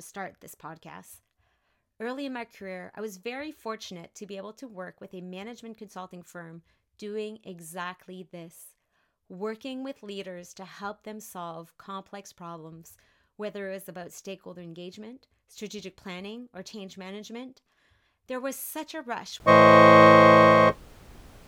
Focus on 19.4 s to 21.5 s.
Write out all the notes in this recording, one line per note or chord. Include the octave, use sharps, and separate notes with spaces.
A2 E3 C5 D#5 C#6